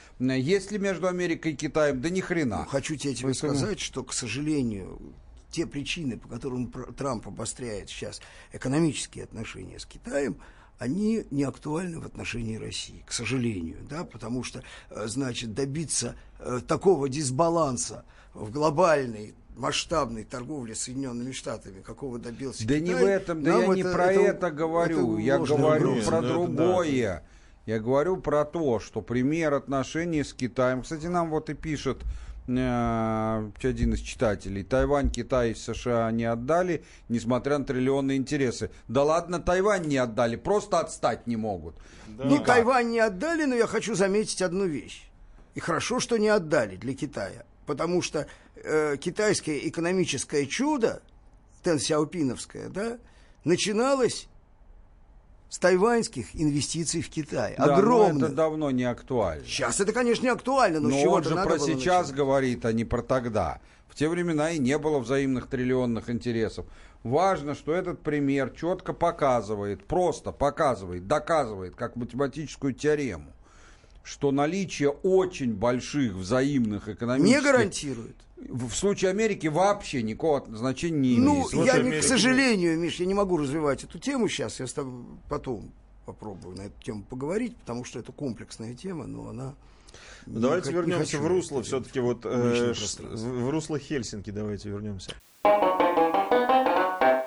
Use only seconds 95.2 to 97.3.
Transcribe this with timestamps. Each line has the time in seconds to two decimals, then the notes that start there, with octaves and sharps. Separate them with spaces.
95.45 G#3
95.62 F#3
95.80 F3
95.97 E3
96.14 G3
96.31 B3
96.49 C4
96.66 F3
96.76 F#3
97.01 C3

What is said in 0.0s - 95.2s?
Есть ли между Америкой и Китаем? Да ни хрена. Хочу тебе, тебе Поэтому- сказать, что, к сожалению, те причины, по которым Трамп обостряет сейчас экономические отношения с Китаем, они не актуальны в отношении России, к сожалению, да, потому что, э, значит, добиться э, такого дисбаланса в глобальной масштабной торговле с Соединенными Штатами, какого добился Да Китай, не в этом, да я не про это, говорю, это я говорю угроза. про Ну, это да, другое. Я говорю про то, что пример отношений с Китаем, кстати, нам вот и пишет один из читателей, Тайвань, Китай и США не отдали, несмотря на триллионные интересы. Да ладно, Тайвань не отдали, просто отстать не могут. Ну, Тайвань не отдали, но я хочу заметить одну вещь. И хорошо, что не отдали для Китая. Потому что э, китайское экономическое чудо, Тен Сяопиновское, да, начиналось с тайваньских инвестиций в Китай. Да, но Огромных. это давно не актуально. Сейчас это, конечно, не актуально, но, с Но он чего-то же про сейчас начинать. говорит, а не про тогда. В те времена и не было взаимных триллионных интересов. Важно, что этот пример четко показывает, просто показывает, доказывает, как математическую теорему, что наличие очень больших взаимных экономических... Не гарантирует. В случае Америки вообще никакого значения не Ну, имеет. Слушай, я, не, Америка- к сожалению, Миш, я не могу развивать эту тему сейчас. Я с тобой потом попробую на эту тему поговорить, потому что это комплексная тема, но она... Ну, Давайте не вернемся хочу в русло все-таки вот э, в русло Хельсинки давайте вернемся.